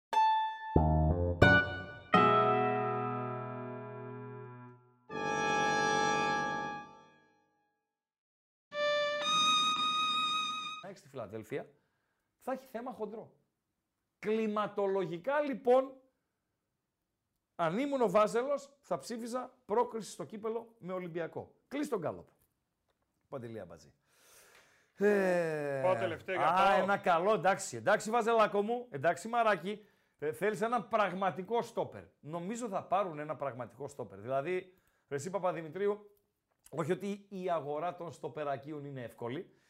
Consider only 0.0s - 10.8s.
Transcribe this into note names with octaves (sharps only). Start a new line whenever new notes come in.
A5
D#2
F2
F#2 A#2 D3 D5 F#5
B2 G#3 D#5 E5 F#5 E6
G1 D#2 C3 A4 D5 G#5
D5
D#6
D#6